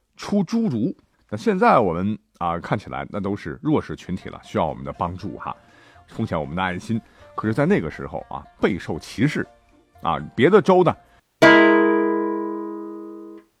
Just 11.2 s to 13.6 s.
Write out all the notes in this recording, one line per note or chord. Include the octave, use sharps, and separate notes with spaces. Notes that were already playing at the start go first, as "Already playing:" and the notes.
G#3 E4 A#4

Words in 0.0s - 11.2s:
出侏儒，那现在我们。啊，看起来那都是弱势群体了，需要我们的帮助哈，奉献我们的爱心。可是，在那个时候啊，备受歧视，啊，别的州呢，